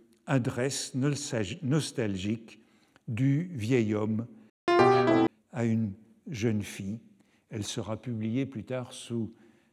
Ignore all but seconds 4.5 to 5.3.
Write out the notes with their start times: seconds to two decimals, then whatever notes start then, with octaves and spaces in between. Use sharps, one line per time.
4.68 F4
4.79 B2 G4
5.07 A3 C4 E4